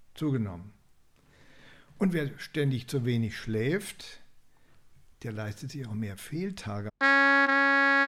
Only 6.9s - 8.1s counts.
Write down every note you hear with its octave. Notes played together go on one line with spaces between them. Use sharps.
C#4
C#4